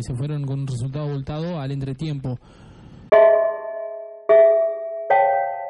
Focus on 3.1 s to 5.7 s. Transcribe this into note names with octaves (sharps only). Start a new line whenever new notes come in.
G#4 D#5 E5 A5 C6
G#4 E5
C5 C#5 F5 G5 A5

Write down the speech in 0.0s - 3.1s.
se fueron con un resultado voltado al entretiempo.